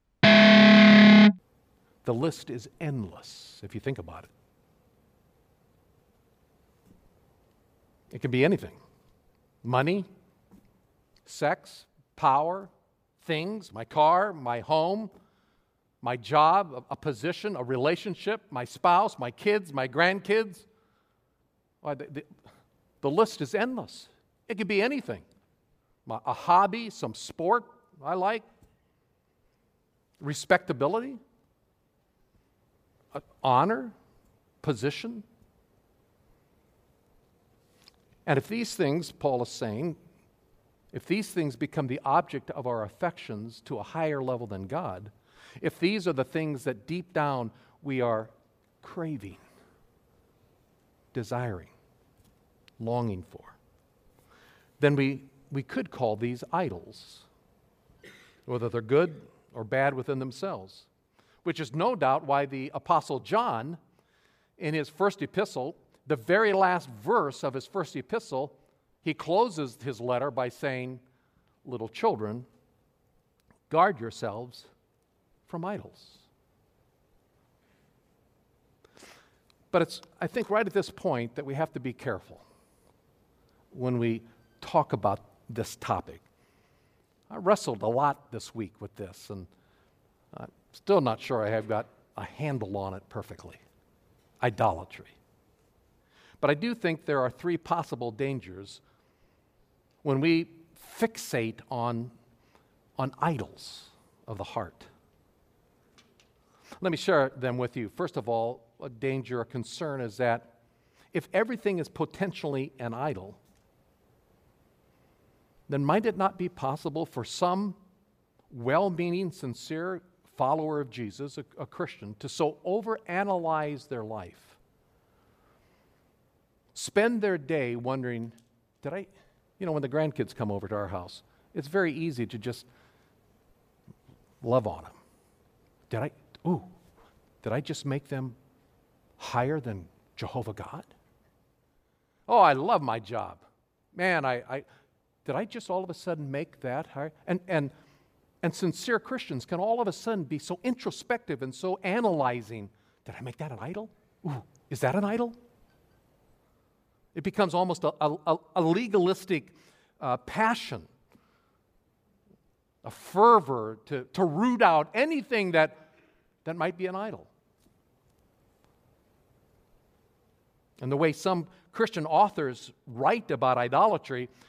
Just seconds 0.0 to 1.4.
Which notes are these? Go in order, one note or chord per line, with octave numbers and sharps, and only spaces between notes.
G#3 E5